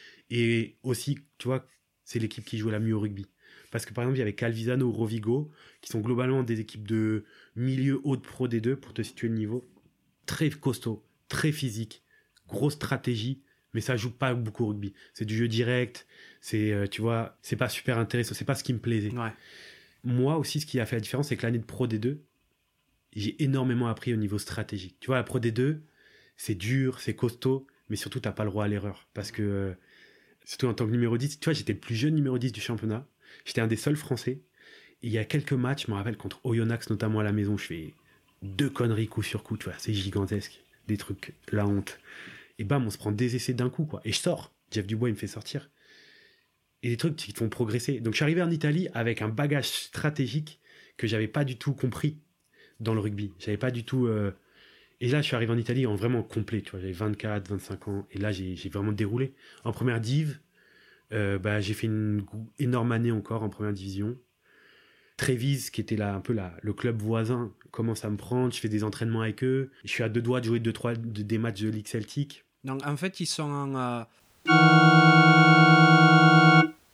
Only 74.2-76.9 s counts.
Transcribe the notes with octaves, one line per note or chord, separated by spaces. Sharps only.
D#3 E3 F#5 C#6 F6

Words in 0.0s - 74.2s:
Et aussi, tu vois, c'est l'équipe qui jouait la mieux au rugby. Parce que par exemple, il y avait Calvisano ou Rovigo, qui sont globalement des équipes de milieu haut de pro des deux, pour te situer le niveau. Très costaud, très physique, grosse stratégie, mais ça joue pas beaucoup au rugby. C'est du jeu direct, c'est, euh, tu vois, c'est pas super intéressant, c'est pas ce qui me plaisait. Ouais. Moi aussi, ce qui a fait la différence, c'est que l'année de Pro D2, j'ai énormément appris au niveau stratégique. Tu vois, la Pro D2, c'est dur, c'est costaud, mais surtout, t'as pas le droit à l'erreur. Parce que, euh, surtout en tant que numéro 10, tu vois, j'étais le plus jeune numéro 10 du championnat. J'étais un des seuls Français. Il y a quelques matchs, je me rappelle, contre Oyonnax, notamment à la maison, je fais deux conneries coup sur coup, tu vois, c'est gigantesque. Des trucs, la honte. Et bam, on se prend des essais d'un coup, quoi. Et je sors. Jeff Dubois, il me fait sortir et des trucs qui te font progresser. Donc je suis arrivé en Italie avec un bagage stratégique que j'avais pas du tout compris dans le rugby. J'avais pas du tout. euh, Et là, je suis arrivé en Italie en vraiment complet. Tu vois, j'avais 24, 25 ans, et là, j'ai j'ai vraiment déroulé. En première div, euh, bah, j'ai fait une énorme année encore en première division. Trévise, qui était là un peu là, le club voisin, commence à me prendre. Je fais des entraînements avec eux. Je suis à deux doigts de jouer deux, trois, de- des matchs de Ligue Celtique. Donc, en fait, ils sont en, euh,